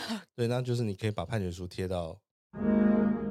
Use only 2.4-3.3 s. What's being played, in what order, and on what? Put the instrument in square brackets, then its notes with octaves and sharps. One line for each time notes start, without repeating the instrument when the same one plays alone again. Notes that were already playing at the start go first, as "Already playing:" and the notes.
[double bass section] G#1 D#2 G#2 G#3 A#3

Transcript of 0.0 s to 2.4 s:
对，那就是你可以把判决书贴到